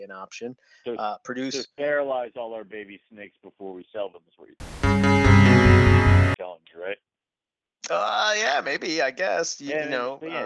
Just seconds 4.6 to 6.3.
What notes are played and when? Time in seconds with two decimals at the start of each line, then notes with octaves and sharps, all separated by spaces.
4.83 G2 C#3
5.03 C#3
5.24 G2 C3
5.45 B2
5.65 F#2
5.86 F#2
6.06 F#2